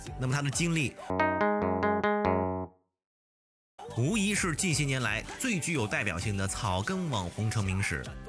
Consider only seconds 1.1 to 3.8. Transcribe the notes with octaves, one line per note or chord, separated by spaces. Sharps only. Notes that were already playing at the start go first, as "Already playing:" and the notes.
Already playing: F#2
D#4
G#3
F#2
G#3
G#3
F#2